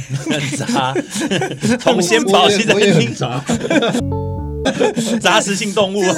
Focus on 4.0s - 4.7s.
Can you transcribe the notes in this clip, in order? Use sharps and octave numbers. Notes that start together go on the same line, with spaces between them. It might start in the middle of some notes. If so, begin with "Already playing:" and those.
Already playing: G1 F#2 C#3 C#4
A4
D2 D3